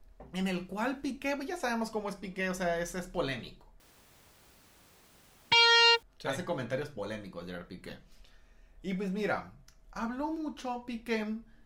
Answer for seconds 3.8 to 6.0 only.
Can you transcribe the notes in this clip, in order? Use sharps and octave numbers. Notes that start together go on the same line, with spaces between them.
A#4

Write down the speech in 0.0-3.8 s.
en el cual Piqué, pues ya sabemos cómo es Piqué, o sea, es, es polémico.